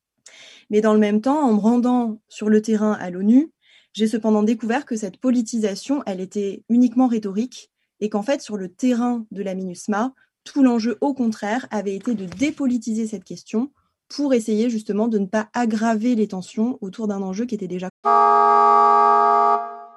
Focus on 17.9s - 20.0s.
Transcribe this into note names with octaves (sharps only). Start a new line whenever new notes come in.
A#3 G#4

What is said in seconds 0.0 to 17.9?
Mais dans le même temps, en me rendant sur le terrain à l'ONU, j'ai cependant découvert que cette politisation, elle était uniquement rhétorique et qu'en fait, sur le terrain de la MINUSMA, tout l'enjeu, au contraire, avait été de dépolitiser cette question pour essayer justement de ne pas aggraver les tensions autour d'un enjeu qui était déjà